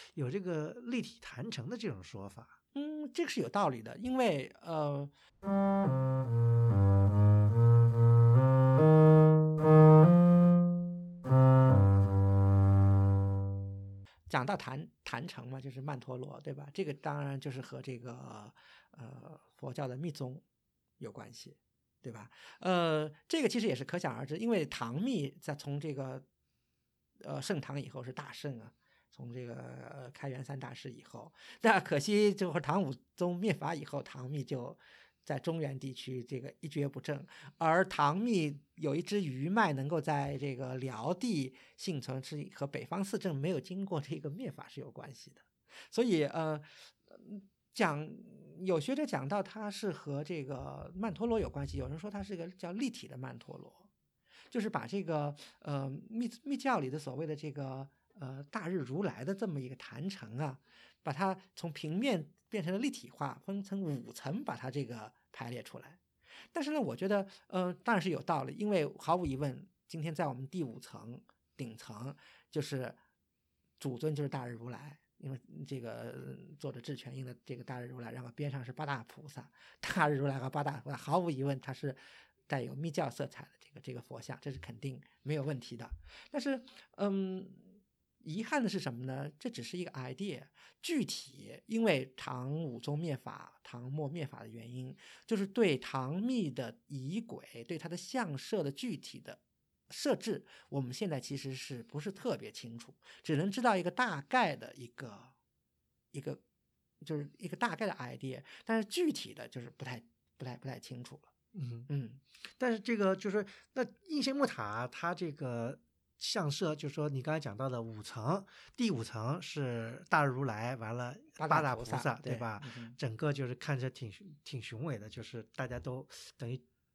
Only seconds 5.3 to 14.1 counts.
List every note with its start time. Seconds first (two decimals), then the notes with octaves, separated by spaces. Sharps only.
5.45 G3
5.86 C3
6.28 A#2
6.70 G2
7.11 G#2
7.53 A#2
7.95 A#2
8.36 C3
8.78 D#3
9.61 D#3
10.03 F3
11.27 C3
11.69 G2
12.10 G2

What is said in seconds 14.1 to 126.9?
讲到坛坛城嘛，就是曼陀罗，对吧？这个当然就是和这个呃佛教的密宗有关系，对吧？呃，这个其实也是可想而知，因为唐密在从这个呃盛唐以后是大盛啊，从这个开元三大师以后，那可惜就是唐武宗灭法以后，唐密就。在中原地区，这个一蹶不振，而唐密有一支余脉能够在这个辽地幸存，是和北方四镇没有经过这个灭法是有关系的。所以，呃，讲有学者讲到它是和这个曼陀罗有关系，有人说它是一个叫立体的曼陀罗，就是把这个呃密密教里的所谓的这个呃大日如来的这么一个坛城啊，把它从平面。变成了立体化，分成五层，把它这个排列出来。但是呢，我觉得，呃，当然是有道理，因为毫无疑问，今天在我们第五层顶层，就是主尊就是大日如来，因为这个做着智全印的这个大日如来，然后边上是八大菩萨，大日如来和八大菩萨，毫无疑问，它是带有密教色彩的这个这个佛像，这是肯定没有问题的。但是，嗯。遗憾的是什么呢？这只是一个 idea，具体因为唐武宗灭法、唐末灭法的原因，就是对唐密的仪轨、对它的相设的具体的设置，我们现在其实是不是特别清楚，只能知道一个大概的一个一个 就是一个大概的 idea，但是具体的就是不太 不太不太清楚了。嗯嗯，但是这个就是那应县木塔它这个。相设就是说，你刚才讲到的五层，第五层是大日如来，完了八大菩萨，对吧？整个就是看着挺挺雄伟的，就是大家都等于